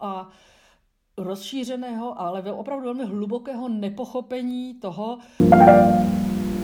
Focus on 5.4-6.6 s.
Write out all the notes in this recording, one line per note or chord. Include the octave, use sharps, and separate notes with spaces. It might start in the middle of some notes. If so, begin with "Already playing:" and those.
Already playing: G2 F3 A#3
F5
G5
D5 F5